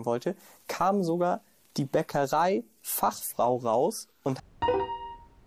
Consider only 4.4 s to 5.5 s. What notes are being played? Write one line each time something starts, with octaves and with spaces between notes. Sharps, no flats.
A#5
B4
G4
A#5